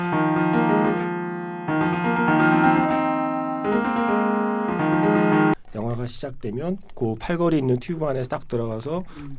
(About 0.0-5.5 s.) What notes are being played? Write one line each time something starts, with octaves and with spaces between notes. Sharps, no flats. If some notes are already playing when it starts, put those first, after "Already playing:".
Already playing: F3
D#3
F3
A#3
G#3
F3
D#3
F3
F3
A#3
A#3
D#3
F3
C4
C4
C4
D#4
C4
G#3
A#3
C4
A#3
G#3
F3
D#3
F3
G#3
F3
D#3